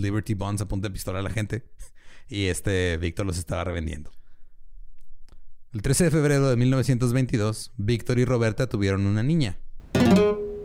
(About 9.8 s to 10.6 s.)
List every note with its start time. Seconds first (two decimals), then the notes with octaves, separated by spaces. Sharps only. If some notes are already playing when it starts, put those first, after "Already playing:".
9.95 C3
10.00 B3
10.05 A#2
10.11 G3
10.16 G#3